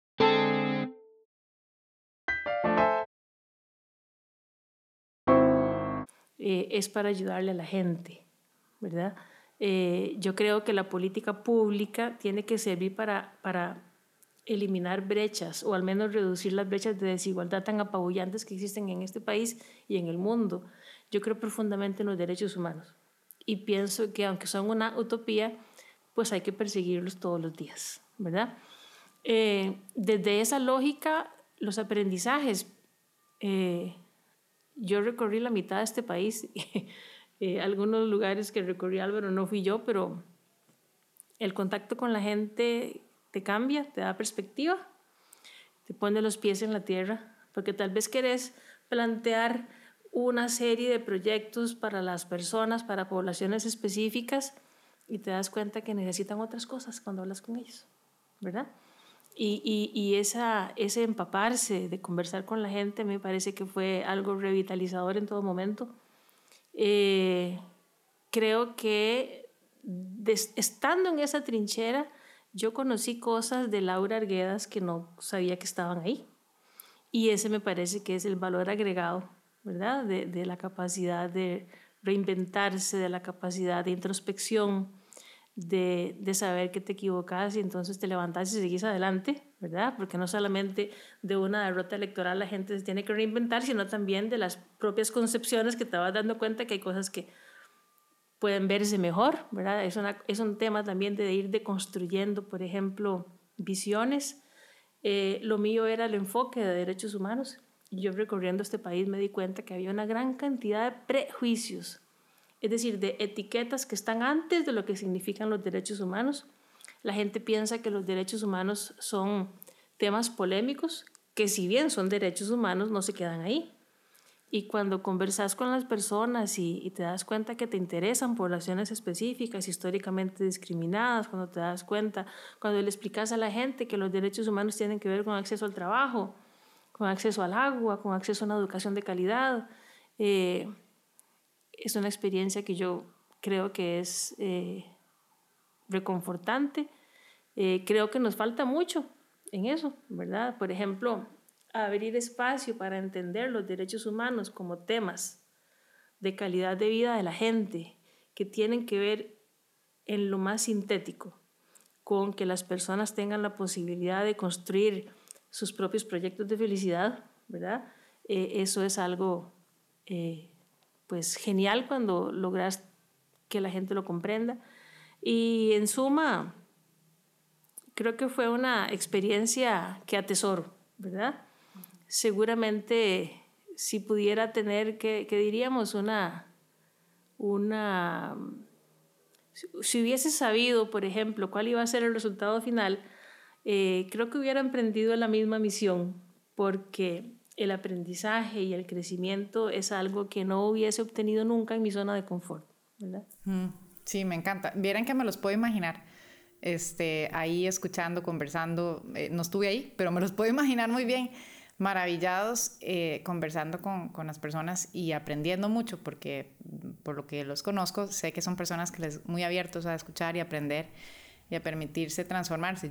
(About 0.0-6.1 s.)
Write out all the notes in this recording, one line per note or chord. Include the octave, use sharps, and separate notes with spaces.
D3 G#3 C4 G#4 A4
G6 B6
D5 F5
F3 A3 D4
A4 C5 E5 G#5
G#1 C4 E4 C#6